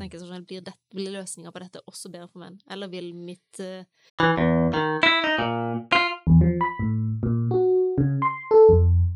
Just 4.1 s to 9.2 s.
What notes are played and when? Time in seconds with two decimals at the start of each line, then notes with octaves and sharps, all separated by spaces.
4.20 E3
4.37 E2
4.74 D#3
5.03 E4
5.24 D#4
5.38 A#2
5.92 F4
6.27 E2
6.41 F3
6.61 B5
6.79 A2
7.23 A#2
7.51 F#4
7.98 C#3
8.22 C6
8.51 A4
8.69 F2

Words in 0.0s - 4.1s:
tenke seg sånn, blir, det, blir løsninga på dette også bedre for menn, eller vil, mitt, uh,